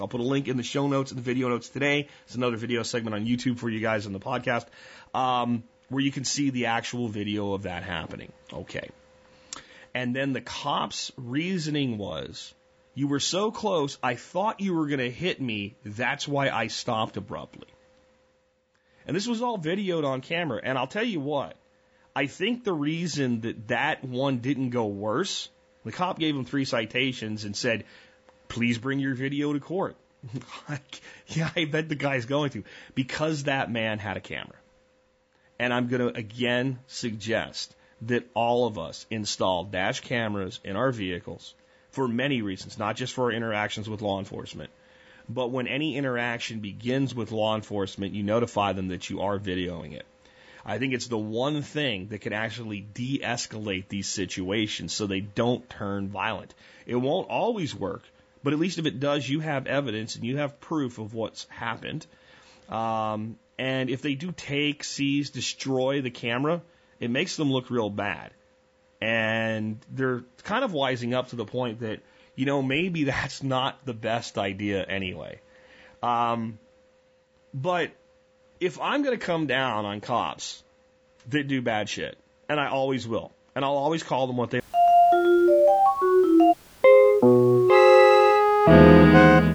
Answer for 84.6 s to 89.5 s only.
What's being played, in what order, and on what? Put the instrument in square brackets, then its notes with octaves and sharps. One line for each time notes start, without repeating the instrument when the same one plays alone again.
[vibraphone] F5
F5
F4
F4
D5
G5
C#6
F#4
E4
F5
[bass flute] G#4 [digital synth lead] C5
[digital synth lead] B2 [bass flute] F#4
[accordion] G#4 [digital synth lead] C5 [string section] E6 B6
[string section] D#2 G#3 B3 [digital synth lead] E3 [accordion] F3 [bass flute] D#4
[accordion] C5 F#5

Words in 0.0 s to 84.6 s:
I'll put a link in the show notes and the video notes today. It's another video segment on YouTube for you guys in the podcast. Um, where you can see the actual video of that happening. Okay. And then the cop's reasoning was, you were so close, I thought you were going to hit me. That's why I stopped abruptly. And this was all videoed on camera. And I'll tell you what, I think the reason that that one didn't go worse, the cop gave him three citations and said, please bring your video to court. yeah, I bet the guy's going to because that man had a camera. And I'm going to again suggest that all of us install dash cameras in our vehicles for many reasons, not just for our interactions with law enforcement. But when any interaction begins with law enforcement, you notify them that you are videoing it. I think it's the one thing that can actually de escalate these situations so they don't turn violent. It won't always work, but at least if it does, you have evidence and you have proof of what's happened. Um, and if they do take, seize, destroy the camera, it makes them look real bad. And they're kind of wising up to the point that, you know, maybe that's not the best idea anyway. Um, but if I'm going to come down on cops that do bad shit, and I always will, and I'll always call them what they